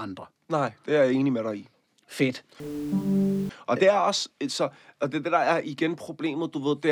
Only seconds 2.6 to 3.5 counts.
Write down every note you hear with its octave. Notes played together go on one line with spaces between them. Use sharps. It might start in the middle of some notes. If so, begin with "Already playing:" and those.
Already playing: D3
G3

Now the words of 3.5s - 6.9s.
Og det er også, så, og det, det der er igen problemet, du ved, det